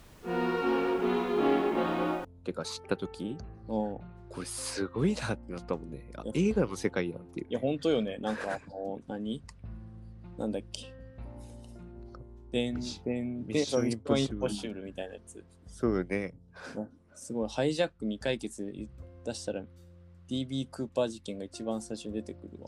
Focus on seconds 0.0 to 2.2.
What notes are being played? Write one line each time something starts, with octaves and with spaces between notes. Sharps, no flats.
F3 B3 F#4 A#4
F3 A#3 C#4
F#3 B3 F4 G#4
D#3 F#3 A#3 C#4
F3 A#3 C#4 D#4 F#4